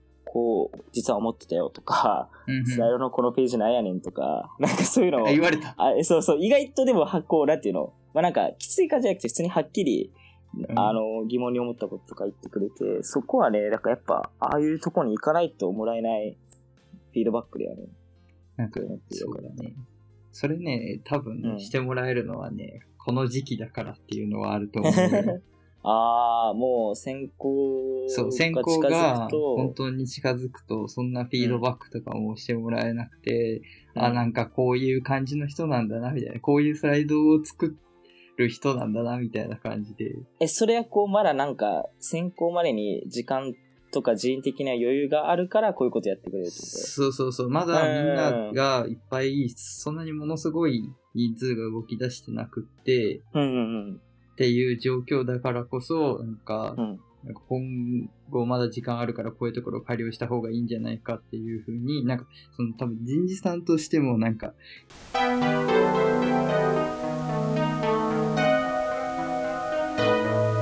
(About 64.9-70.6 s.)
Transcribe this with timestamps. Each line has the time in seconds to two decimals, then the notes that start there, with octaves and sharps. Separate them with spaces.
65.14 B3 E5 G5
65.41 D#3 G4 B4
65.68 F#3 A4 C5
65.95 F#3 C5 E5
66.22 F#3 E5 G5
66.49 B3 D#5 F#5
66.76 D#4
67.03 D#3
67.29 A3
67.56 D#4
67.83 A3
68.10 D#3
68.37 C4 D#5 F#5
68.65 E3
68.91 C4
69.18 E3
69.44 C4
69.72 D#4
69.98 A2 B4 D#5
70.25 A2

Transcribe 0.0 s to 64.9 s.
こう、実は思ってたよとか、うんうんスライドのこのページなんやねんとか、なんかそういうのをあ、言われた。あそうそう、意外とでも発行なんていうの、まあなんか、きつい感じじゃなくて、普通にはっきり、うんあの、疑問に思ったこととか言ってくれて、そこはね、なんかやっぱ、ああいうとこに行かないともらえないフィードバックだよね。なんかそうだね。それね、多分ね、うんしてもらえるのはね、この時期だからっていうのはあると思うよ。ああ、もう選考がそう、選考近づが本当に近づくと、そんなフィードバックとかもしてもらえなくて、うんあ、なんかこういう感じの人なんだな、みたいな。こういうスライドを作る人なんだな、みたいな感じで。え、それはこう、まだなんか、選考までに時間とか人員的な余裕があるから、こういうことやってくれるってこそうそうそう。まだみんながいっぱい、そんなにものすごい人数が動き出してなくって、とうんうんっていう状況だからこそ、なんかうん。う、ん。なんか今後まだ時間あるからこういうところを改良した方がいいんじゃないかっていうふうに、なんか、その多分人事さんとしてもなんか、